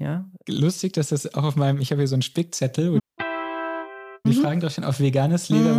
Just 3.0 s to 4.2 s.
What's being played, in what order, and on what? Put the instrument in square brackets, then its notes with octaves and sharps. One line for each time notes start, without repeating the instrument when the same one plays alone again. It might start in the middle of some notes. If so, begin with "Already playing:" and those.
[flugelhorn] E4 [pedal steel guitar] G4 C5 E5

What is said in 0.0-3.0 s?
Ja. Lustig, dass das auch auf meinem, ich habe hier so einen Spickzettel, wo mhm.